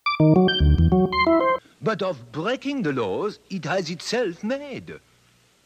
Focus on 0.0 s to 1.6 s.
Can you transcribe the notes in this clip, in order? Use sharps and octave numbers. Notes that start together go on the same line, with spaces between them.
D6
D#3
F#3
G6
D2
E2
F#3
C6
E4
C5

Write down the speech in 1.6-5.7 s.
but of breaking the laws it has itself made.